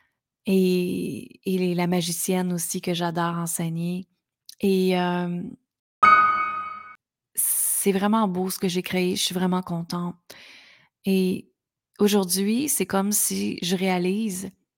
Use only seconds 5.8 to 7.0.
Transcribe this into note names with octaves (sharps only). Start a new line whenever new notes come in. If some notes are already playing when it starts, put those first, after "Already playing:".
D#6 F#6 C#7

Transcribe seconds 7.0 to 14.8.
c'est vraiment beau ce que j'ai créé, je suis vraiment contente. Et aujourd'hui, c'est comme si je réalise